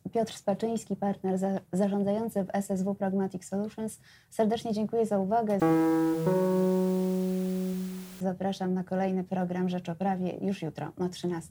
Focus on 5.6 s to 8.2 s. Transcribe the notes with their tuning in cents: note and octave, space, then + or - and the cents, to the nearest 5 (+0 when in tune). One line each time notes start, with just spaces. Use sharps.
E3 -30
F#3 +5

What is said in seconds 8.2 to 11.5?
Zapraszam na kolejny program Rzecz o Prawie już jutro o 13.